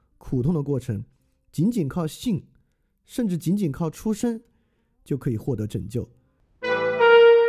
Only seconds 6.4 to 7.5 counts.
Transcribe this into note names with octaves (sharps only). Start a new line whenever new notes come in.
A2 E3 G3 B4
A#4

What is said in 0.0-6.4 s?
苦痛的过程，仅仅靠信，甚至仅仅靠出生就可以获得拯救。